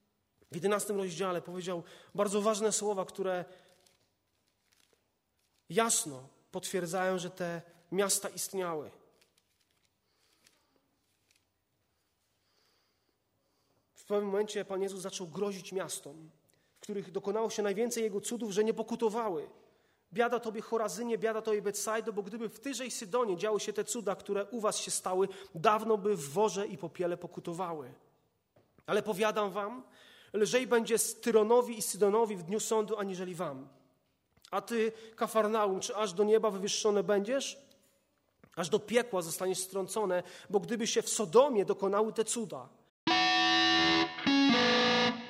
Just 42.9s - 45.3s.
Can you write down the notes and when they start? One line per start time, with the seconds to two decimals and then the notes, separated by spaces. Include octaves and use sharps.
43.08 E4 F#5
44.27 C#4
44.49 A#3 B4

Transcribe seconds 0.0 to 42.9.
w 11 rozdziale powiedział bardzo ważne słowa, które jasno potwierdzają, że te miasta istniały. W pewnym momencie Pan Jezus zaczął grozić miastom, w których dokonało się najwięcej Jego cudów, że nie pokutowały. Biada Tobie Chorazynie, biada Tobie Betsaido, bo gdyby w Tyże i Sydonie działy się te cuda, które u Was się stały, dawno by w worze i popiele pokutowały. Ale powiadam Wam, lżej będzie Tyronowi i Sydonowi w dniu sądu, aniżeli Wam. A Ty, Kafarnaum, czy aż do nieba wywyższone będziesz? Aż do piekła zostaniesz strącone, bo gdyby się w Sodomie dokonały te cuda,